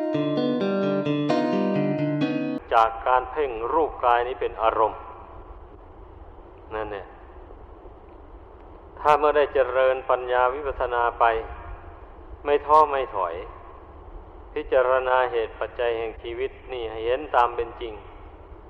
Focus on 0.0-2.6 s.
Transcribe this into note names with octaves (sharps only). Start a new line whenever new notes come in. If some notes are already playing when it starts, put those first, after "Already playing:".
Already playing: D#4 F4
D3
B3
G3
D3
D3
B3 D#4 F4
G3
D3
D3
B3 C#4 D#4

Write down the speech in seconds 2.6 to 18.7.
จากการเพ่งรูปกายนี้เป็นอารมณ์นั่นเนี่ยถ้าเมื่อได้เจริญปัญญาวิปัสนาไปไม่ท้อไม่ถอยพิจารณาเหตุปัจจัยแห่งชีวิตนี่เห็นตามเป็นจริง